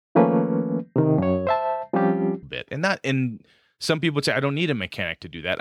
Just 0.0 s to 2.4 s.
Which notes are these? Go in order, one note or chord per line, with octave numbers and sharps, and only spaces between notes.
D#3 F3 A3 A#3 C#4 B4
C3 D#3
F#2 C#5
C5 E5 A5
F3 G3 C4 C#4 F4 G4